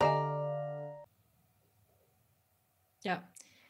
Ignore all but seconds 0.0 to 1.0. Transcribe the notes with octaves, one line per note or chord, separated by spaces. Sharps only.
D3 G4 D5 D#5 F5 G#5 A#5